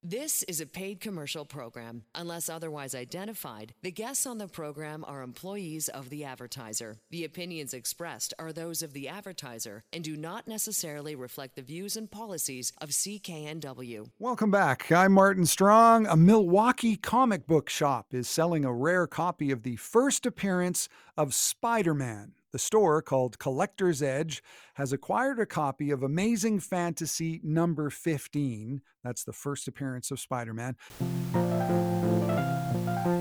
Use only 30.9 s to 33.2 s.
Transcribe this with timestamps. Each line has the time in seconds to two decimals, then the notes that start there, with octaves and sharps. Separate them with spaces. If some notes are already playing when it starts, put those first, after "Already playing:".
31.00 C3 F3
31.34 A#2 F3 A#5
31.44 D5
31.51 E5
31.60 G5
31.69 A2 F3
32.03 A2 F3
32.22 D5
32.29 E5
32.38 C3 E3 F5
32.71 A#2 F3
32.87 F5
32.97 G5
33.05 F3 A5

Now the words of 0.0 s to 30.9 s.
This is a paid commercial program. Unless otherwise identified, the guests on the program are employees of the advertiser. The opinions expressed are those of the advertiser and do not necessarily reflect the views and policies of CKN Welcome back. I'm Martin Strong. A Milwaukee comic book shop is selling a rare copy of the first appearance of Spider Man. The store, called Collector's Edge, has acquired a copy of Amazing Fantasy number 15. That's the first appearance of Spider Man.